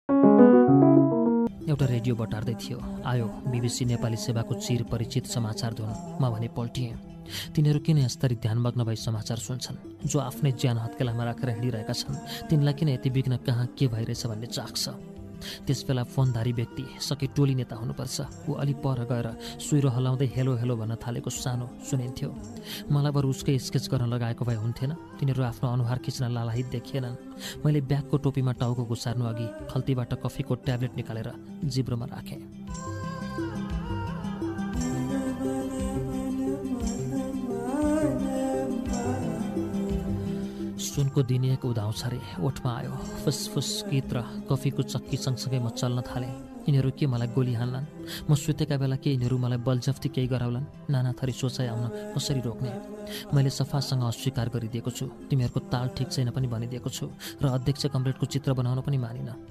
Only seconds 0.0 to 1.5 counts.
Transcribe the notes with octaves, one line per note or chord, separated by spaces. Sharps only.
C#4
G#3
B3
F#4
C#3
E4
E4
A#3
A#3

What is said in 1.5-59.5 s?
एउटा रेडियो बटार्दै थियो। आयो बिबिसी नेपाली सेवाको चिर परिचित समाचार धुन। म भने पल्टिएँ। तिनीहरू किन यसरी ध्यानमग्न भई समाचार सुन्छन्? जो आफ्नै ज्यान हत्केलामा राखेर हिँडिरहेका छन् तिनलाई किन यति विघ्न कहाँ के भइरहेछ भन्ने चाख्छ त्यसबेला फोनधारी व्यक्ति सके टोली नेता हुनुपर्छ। ऊ अलि पर गएर सुइरो हलाउँदै हेलो हेलो भन्न थालेको सानो सुनिन्थ्यो। मलाई बरु उसकै स्केच गर्न लगाएको भए हुन्थेन। तिनीहरू आफ्नो अनुहार खिच्न लालाहित देखिएनन्। मैले ब्यागको टोपीमा टाउको घुसार्नु अघि खल्तीबाट कफीको ट्याब्लेट निकालेर जिब्रोमा राखेँ। सुनको दिनिएको उदाउँछ रे ओठमा आयो। फुसफुस गीत र कफीको चक्की सँगसँगै म चल्न थालेँ। यिनीहरू के मलाई गोली हान्लान्? म सुतेका बेला के यिनीहरू मलाई बलजफ्ती केही गराउलान्? नाना थरी सोचाइ आउन कसरी रोक्ने? मैले सफासँग अस्वीकार गरिदिएको छु। तिमीहरूको ताल ठिक छैन पनि भनिदिएको छु र अध्यक्ष कमरेडको चित्र बनाउन पनि मानिन।